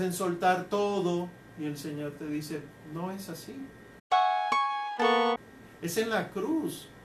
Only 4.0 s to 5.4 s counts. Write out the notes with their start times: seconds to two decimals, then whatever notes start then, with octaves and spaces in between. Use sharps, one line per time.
4.11 E5 F#5 G#5 C#6
4.52 C#6
4.99 A#3 B3 A4 A5 C#6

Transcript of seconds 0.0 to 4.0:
en soltar todo. Y el Señor te dice, no es así.